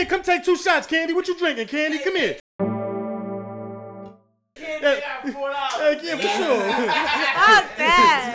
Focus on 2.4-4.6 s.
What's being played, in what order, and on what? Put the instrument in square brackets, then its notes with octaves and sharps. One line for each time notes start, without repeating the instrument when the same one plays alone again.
[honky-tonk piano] A2 G3